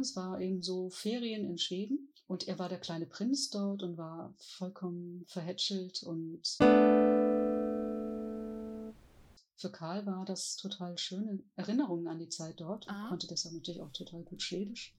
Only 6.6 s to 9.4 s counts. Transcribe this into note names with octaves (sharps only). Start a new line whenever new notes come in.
A3 B3 D4